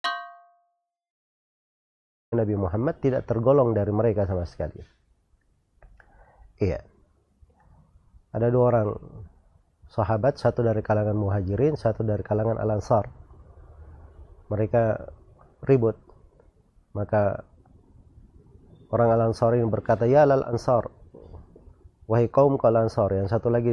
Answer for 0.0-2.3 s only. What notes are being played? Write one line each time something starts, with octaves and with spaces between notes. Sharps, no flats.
F5 C6 C#6 D#6 G6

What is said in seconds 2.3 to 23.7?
Nabi Muhammad tidak tergolong dari mereka sama sekali. Iya. Ada dua orang sahabat, satu dari kalangan muhajirin, satu dari kalangan al-ansar. Mereka ribut. Maka orang al-ansar ini berkata, Ya al-ansar, wahai kaumku al-ansar. Yang satu lagi